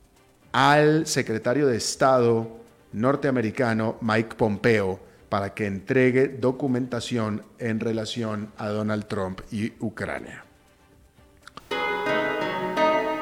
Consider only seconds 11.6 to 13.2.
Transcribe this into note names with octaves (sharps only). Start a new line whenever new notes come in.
F#3 G#4 B4
A3 D#4
F#3
A3 D#4